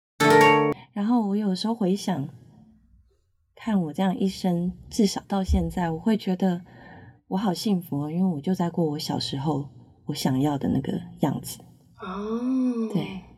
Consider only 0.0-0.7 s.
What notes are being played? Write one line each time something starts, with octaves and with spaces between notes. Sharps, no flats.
D3 A3 A4
A#4
C#5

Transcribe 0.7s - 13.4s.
然后我有时候回想，看我这样一生，至少到现在，我会觉得我好幸福哦，因为我就在过我小时候我想要的那个样子。哦，对，